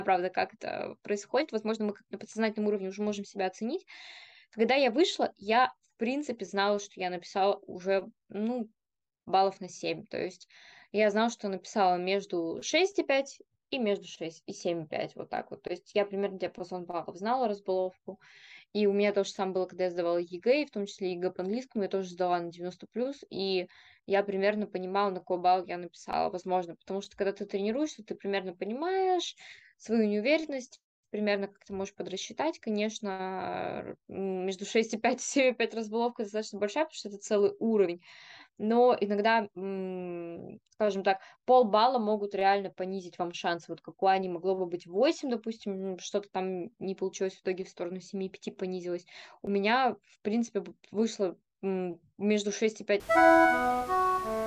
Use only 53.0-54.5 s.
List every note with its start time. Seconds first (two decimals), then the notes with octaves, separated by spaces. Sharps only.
53.10 E5
53.16 E4 F#5
53.51 B3
53.88 F#4
54.23 A3